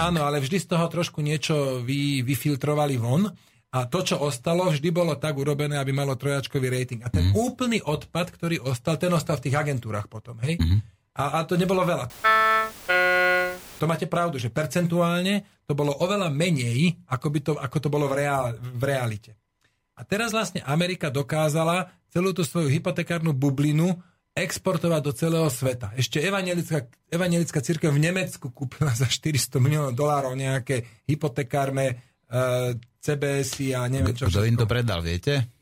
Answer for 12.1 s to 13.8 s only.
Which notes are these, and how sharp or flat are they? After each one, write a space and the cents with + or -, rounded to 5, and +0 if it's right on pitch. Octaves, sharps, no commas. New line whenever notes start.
A3 +0
F#3 -40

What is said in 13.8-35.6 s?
To máte pravdu, že percentuálne to bolo oveľa menej, ako, by to, ako to bolo v, reál, v realite. A teraz vlastne Amerika dokázala celú tú svoju hypotekárnu bublinu exportovať do celého sveta. Ešte evangelická, evangelická církev v Nemecku kúpila za 400 miliónov dolárov nejaké hypotekárne uh, CBS a neviem čo. Kto im to predal, viete?